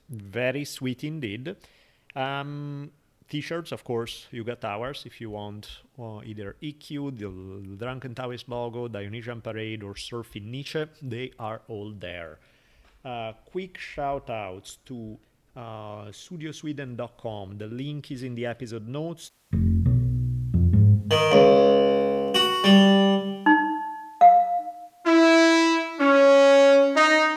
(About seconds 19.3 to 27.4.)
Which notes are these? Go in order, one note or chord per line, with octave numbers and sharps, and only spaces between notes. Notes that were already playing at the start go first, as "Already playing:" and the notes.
F1
B1
F2
G#2
D#3
C#2
F#4
G3
D#4
F5
E4
C#4
D#4